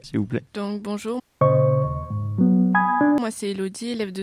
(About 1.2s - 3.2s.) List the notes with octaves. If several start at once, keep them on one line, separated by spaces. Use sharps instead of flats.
A#2 C#3 C5 D#5 C#6
D#2
G#2
F#3 B3
G#5 B5 D#6 G#6
D4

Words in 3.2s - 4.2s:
moi c'est Elodie, élève de